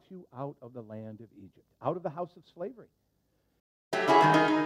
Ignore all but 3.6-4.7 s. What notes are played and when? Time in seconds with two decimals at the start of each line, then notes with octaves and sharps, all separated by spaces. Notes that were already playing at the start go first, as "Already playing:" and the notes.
3.93 F#3 A3 G4
4.08 C#4 E4 F#4 G#4
4.21 G2 D#3 G#3
4.34 D#4 G#4 A#4
4.48 D#4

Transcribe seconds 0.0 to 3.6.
you out of the land of Egypt, out of the house of slavery.